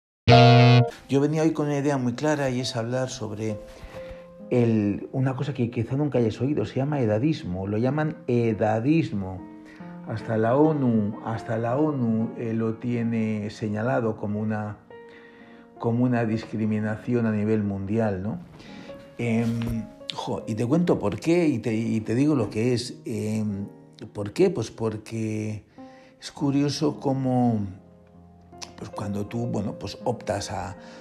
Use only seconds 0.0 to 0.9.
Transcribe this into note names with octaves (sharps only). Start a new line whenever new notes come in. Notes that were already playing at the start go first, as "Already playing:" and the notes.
B2 A#4 D#5 F5